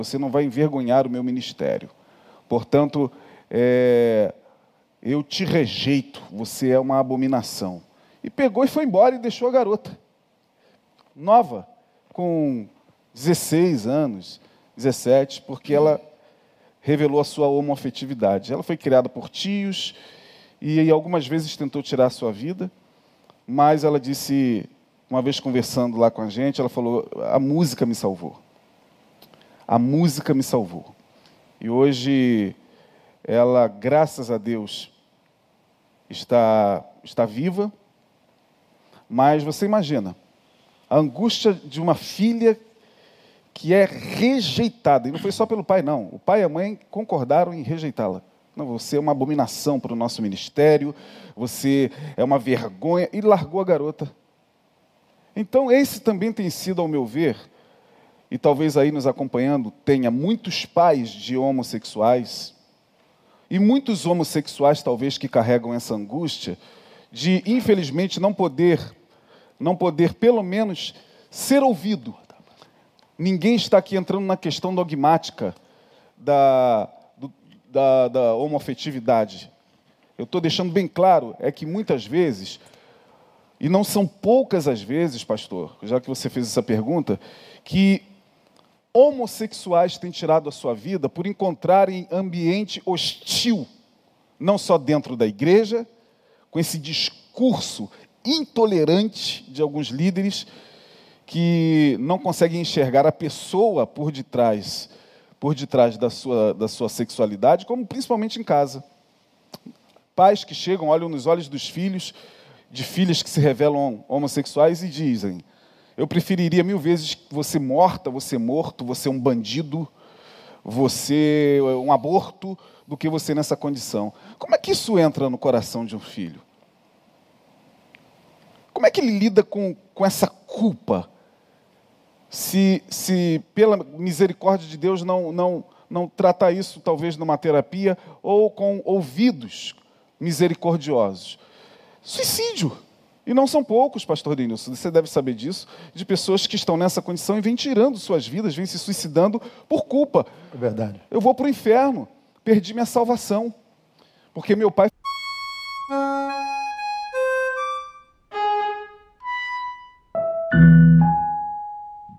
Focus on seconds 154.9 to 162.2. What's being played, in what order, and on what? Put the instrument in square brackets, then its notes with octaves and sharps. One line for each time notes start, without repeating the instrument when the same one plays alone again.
[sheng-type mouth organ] C#6
C#4
G#5
G#5
C5
D6
[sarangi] G#4
[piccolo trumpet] B5
[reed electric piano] E5
C#2 E3 B3 F#6 A6
G#5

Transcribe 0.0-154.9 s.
você não vai envergonhar o meu ministério. Portanto, é, eu te rejeito, você é uma abominação. e pegou e foi embora e deixou a garota. Nova, com 16 anos, 17, porque ela revelou a sua homoafetividade. Ela foi criada por tios e algumas vezes tentou tirar a sua vida, mas ela disse, uma vez conversando lá com a gente, ela falou: a música me salvou. A música me salvou. E hoje ela, graças a Deus, está, está viva, mas você imagina a angústia de uma filha que é rejeitada. E não foi só pelo pai, não. O pai e a mãe concordaram em rejeitá-la. Não, você é uma abominação para o nosso ministério, você é uma vergonha, e largou a garota. Então, esse também tem sido, ao meu ver, e talvez aí nos acompanhando tenha muitos pais de homossexuais, e muitos homossexuais talvez que carregam essa angústia de, infelizmente, não poder, não poder pelo menos ser ouvido. Ninguém está aqui entrando na questão dogmática da, do, da, da homoafetividade. Eu estou deixando bem claro, é que muitas vezes e não são poucas as vezes, pastor, já que você fez essa pergunta, que homossexuais têm tirado a sua vida por encontrarem ambiente hostil, não só dentro da igreja, com esse discurso intolerante de alguns líderes que não conseguem enxergar a pessoa por detrás, por detrás da sua, da sua sexualidade, como principalmente em casa. Pais que chegam, olham nos olhos dos filhos de filhas que se revelam homossexuais e dizem: Eu preferiria mil vezes você morta, você morto, você um bandido, você um aborto, do que você nessa condição. Como é que isso entra no coração de um filho? Como é que ele lida com, com essa culpa? Se, se pela misericórdia de Deus não, não, não tratar isso talvez numa terapia ou com ouvidos misericordiosos. Suicídio. E não são poucos, pastor Denilson, você deve saber disso, de pessoas que estão nessa condição e vêm tirando suas vidas, vêm se suicidando por culpa. É verdade. Eu vou para o inferno, perdi minha salvação. Porque meu pai